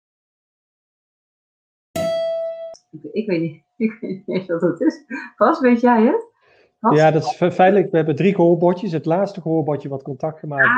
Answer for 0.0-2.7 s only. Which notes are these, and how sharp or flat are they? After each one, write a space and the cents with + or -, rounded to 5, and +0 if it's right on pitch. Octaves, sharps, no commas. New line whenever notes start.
E5 +0